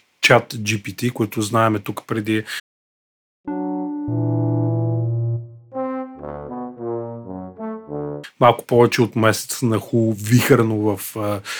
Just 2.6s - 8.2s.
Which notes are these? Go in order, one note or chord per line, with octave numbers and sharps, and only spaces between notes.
F#3 D4
A#2 E3
C4
D2
B2
A#2
F#2
A3
D2